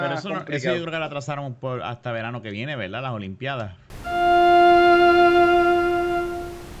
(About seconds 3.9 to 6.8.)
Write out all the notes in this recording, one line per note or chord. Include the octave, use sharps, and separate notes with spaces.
F4 F5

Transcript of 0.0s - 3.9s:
Pero eso, eso yo creo que la atrasaron por hasta verano que viene, ¿verdad? Las Olimpiadas.